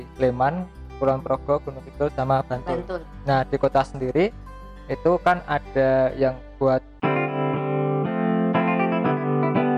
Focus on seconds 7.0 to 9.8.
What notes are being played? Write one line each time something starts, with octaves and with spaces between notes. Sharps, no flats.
D3 G3 C4 E4
F4
E4
D3 G3 C4
F3 A3 C4
F3 A3 C4 E4
F4
G4
E4
D3 G3 B3 E4
E4
E4
D3 G3 B3 E4